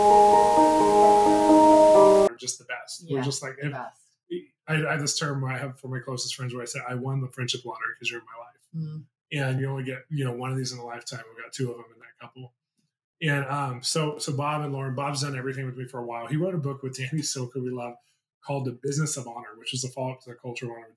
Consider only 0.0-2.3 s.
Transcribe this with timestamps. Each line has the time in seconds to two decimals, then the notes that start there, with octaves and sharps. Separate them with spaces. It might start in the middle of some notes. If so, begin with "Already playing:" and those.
Already playing: G#3
0.10 A#4
0.33 A#4
0.57 D#4
0.80 G#3
1.02 E5
1.26 D#4
1.49 D#4
1.72 E5
1.95 G3